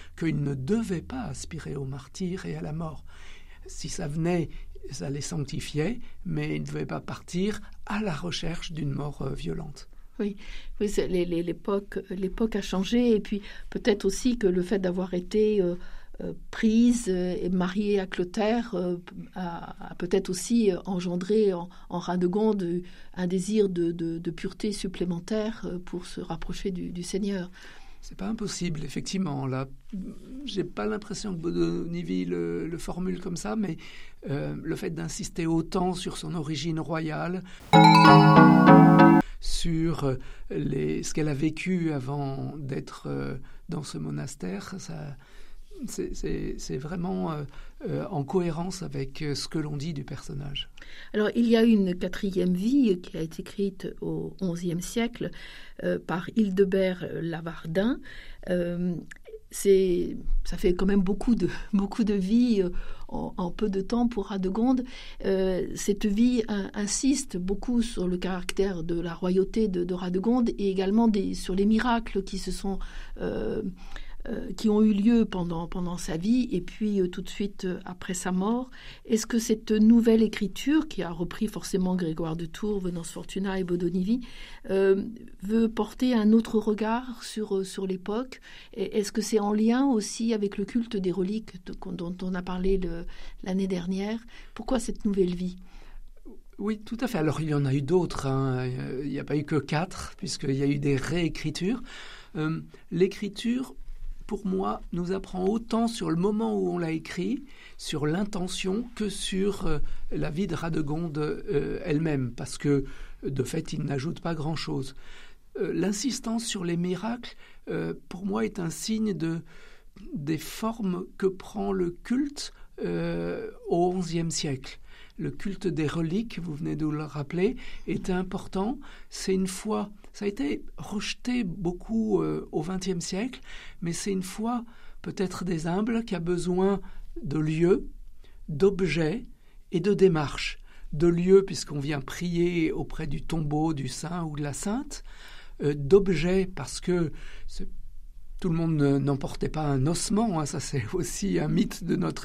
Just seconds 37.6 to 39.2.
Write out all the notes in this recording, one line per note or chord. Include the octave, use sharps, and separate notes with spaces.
E3 G#3 D#4 G#5
A5
B5
D#3 G#3 D#4 C#6
F#3 B3 D#4
E3 G#3 C#4 E4
G#3 C#4 E4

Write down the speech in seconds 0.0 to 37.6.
qu'ils ne devaient pas aspirer au martyr et à la mort. Si ça venait, ça les sanctifiait, mais ils ne devaient pas partir à la recherche d'une mort euh, violente. Oui, oui l'époque, a changé, et puis peut-être aussi que le fait d'avoir été euh, euh, prise et mariée à Clotaire a, peut-être aussi engendré en, en Radegonde un désir de, pureté supplémentaire pour se rapprocher du Seigneur. C'est pas impossible, effectivement. Là, j'ai pas l'impression que Bodonivi le, le, formule comme ça, mais euh, le fait d'insister autant sur son origine royale,